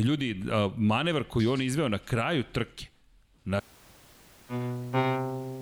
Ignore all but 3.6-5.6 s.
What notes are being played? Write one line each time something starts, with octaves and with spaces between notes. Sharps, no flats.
B2
C3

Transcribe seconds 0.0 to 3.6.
ljudi, manevar koji on izveo na kraju trke, na